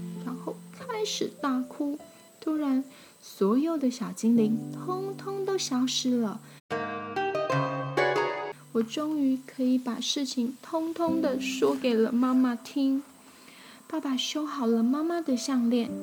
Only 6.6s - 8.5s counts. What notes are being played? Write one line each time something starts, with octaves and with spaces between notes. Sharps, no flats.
G#2 A#3
G4
D#5
C#3 C5
F#4 G#4 B4 C#5 D5
G#4 A#5